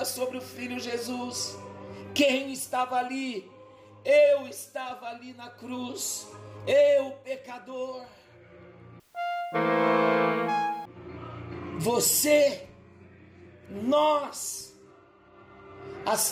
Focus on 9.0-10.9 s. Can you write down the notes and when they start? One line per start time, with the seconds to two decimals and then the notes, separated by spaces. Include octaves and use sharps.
9.16 F5
9.54 E3 A3 A#3 C5
10.47 G#5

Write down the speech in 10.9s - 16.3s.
Você, nós. As